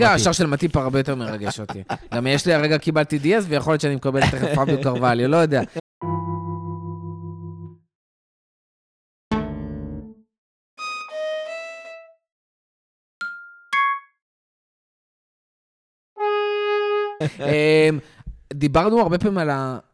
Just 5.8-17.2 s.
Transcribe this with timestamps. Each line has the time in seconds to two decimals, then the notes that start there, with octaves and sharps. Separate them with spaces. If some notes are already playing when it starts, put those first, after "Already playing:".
6.02 G2 E3 F4 B5
9.31 G#1 D#2 D3 A3
10.79 D#6
11.10 D#5
11.48 E5
13.21 F6
13.73 C#6 G#6 C7 C#7
16.19 G#4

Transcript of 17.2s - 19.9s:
אמ, דיברנו הרבה פעמים על ה...